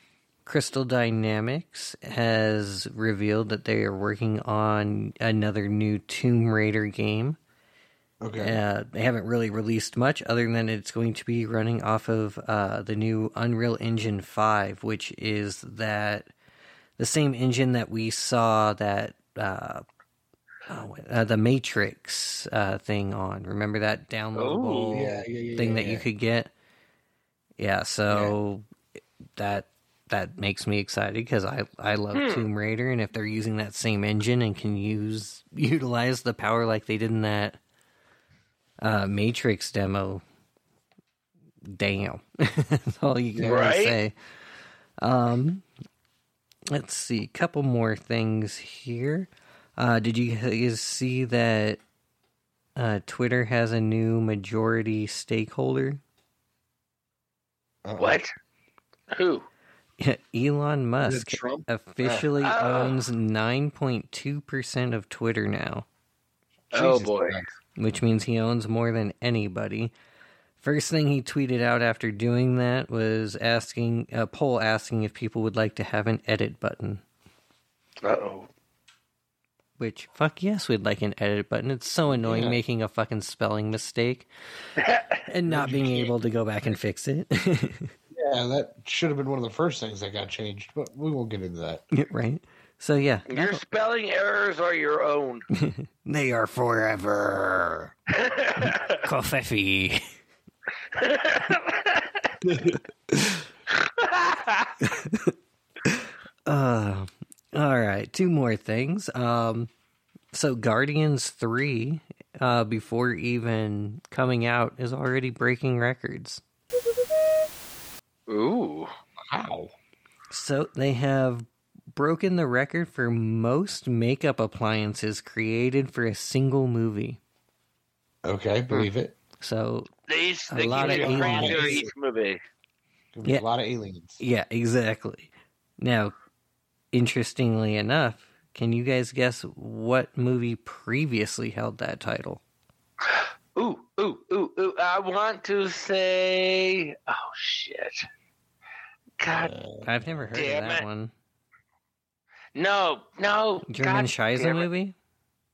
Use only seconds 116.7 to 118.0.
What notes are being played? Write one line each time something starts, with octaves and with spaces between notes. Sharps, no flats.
B4
A#4
B4
D#5